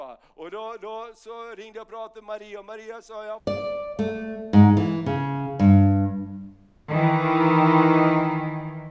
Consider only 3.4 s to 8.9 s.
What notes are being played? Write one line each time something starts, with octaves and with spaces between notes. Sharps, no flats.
D5
A3
G#2
E3
C#3
G2
D#3 E3